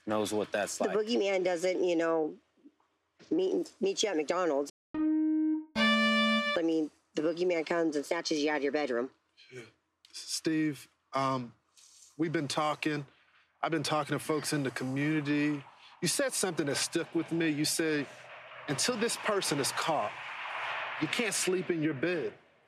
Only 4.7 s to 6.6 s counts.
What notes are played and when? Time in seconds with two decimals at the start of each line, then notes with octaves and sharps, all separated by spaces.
4.94 D#4
5.76 A3 D5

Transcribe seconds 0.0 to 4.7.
knows what that's like. The like. boogeyman doesn't, you know, meet, meet you at McDonald's.